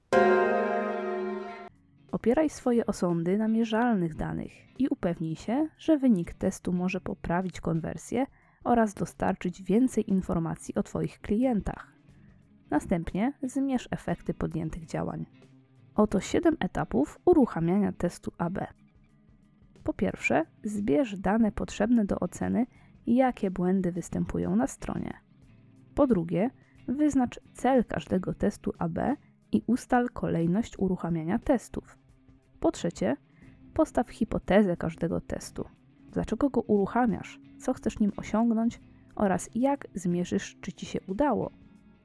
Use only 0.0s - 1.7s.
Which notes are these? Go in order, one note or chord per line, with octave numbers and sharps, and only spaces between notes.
G#3 A#3 F#4 G4 C5